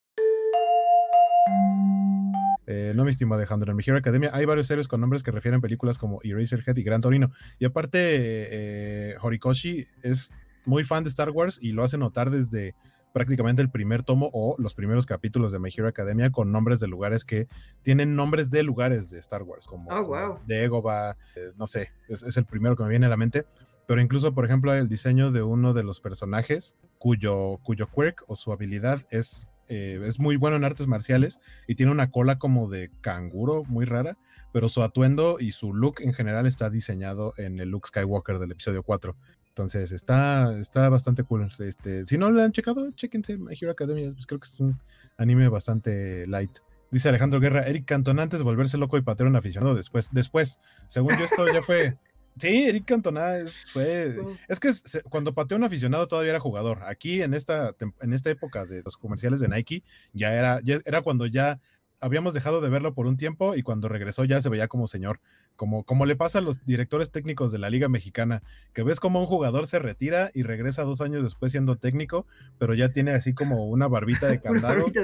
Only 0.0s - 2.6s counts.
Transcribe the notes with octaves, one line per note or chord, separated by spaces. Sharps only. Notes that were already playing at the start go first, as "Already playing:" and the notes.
A4
F5
F5
G3
G5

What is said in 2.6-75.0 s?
Eh, no, mi estimado Alejandro, en My Hero Academia hay varios seres con nombres que refieren películas como Eraserhead y Gran Torino. Y aparte, eh, Horikoshi es muy fan de Star Wars y lo hace notar desde prácticamente el primer tomo o los primeros capítulos de My Hero Academia con nombres de lugares que tienen nombres de lugares de Star Wars, como, oh, de Egoba, eh, no sé, es, el primero que me viene a la mente. Pero incluso, por ejemplo, el diseño de uno de los personajes cuyo, cuyo quirk o su habilidad es, eh, es muy bueno en artes marciales y tiene una cola como de canguro muy rara, pero su atuendo y su look en general está diseñado en el Luke Skywalker del episodio 4. Entonces está, está bastante cool. Este, si no lo han checado, chequense My Hero Academia. Pues creo que es un anime bastante light. Dice Alejandro Guerra, Eric Cantona antes de volverse loco y patear un aficionado después. Después, según yo, esto ya fue. Sí, Eric Cantona es, fue. Es que cuando pateó un aficionado todavía era jugador. Aquí en esta, en esta época de los comerciales de Nike, ya era, ya era cuando ya habíamos dejado de verlo por un tiempo y cuando regresó ya se veía como señor, como, como le pasa a los directores técnicos de la Liga Mexicana, que ves como un jugador se retira y regresa dos años después siendo técnico, pero ya tiene así como una barbita de candado